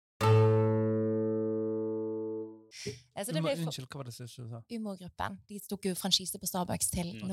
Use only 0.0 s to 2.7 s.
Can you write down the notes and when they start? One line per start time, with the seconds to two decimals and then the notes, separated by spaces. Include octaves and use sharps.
0.21 A2 A4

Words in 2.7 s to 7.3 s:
Eh, så det ble for- Unnskyld, hva var det siste du sa? Umogruppen. De tok jo franchise på Starbucks til Mm, okay.